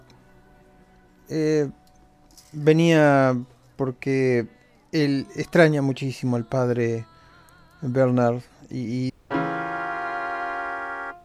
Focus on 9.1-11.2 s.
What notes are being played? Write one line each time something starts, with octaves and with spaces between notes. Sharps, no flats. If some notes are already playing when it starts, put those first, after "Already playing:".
C#3 E3 C#4 F4 G4 A#4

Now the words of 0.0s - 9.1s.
Eh, venía porque él extraña muchísimo al padre Bernard y,